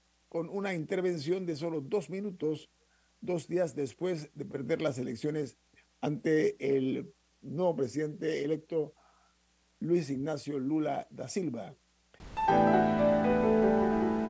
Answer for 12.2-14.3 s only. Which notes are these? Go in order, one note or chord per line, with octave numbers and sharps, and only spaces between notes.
A5
A2 E3 B3 D4 G4 G5
E5
F#4 F#5
D4 D5
B3 B4
A3 A4
G3 G4
F#4
E4
F#4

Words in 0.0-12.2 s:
con una intervención de solo dos minutos, dos días después de perder las elecciones ante el nuevo presidente electo Luis Ignacio Lula da Silva.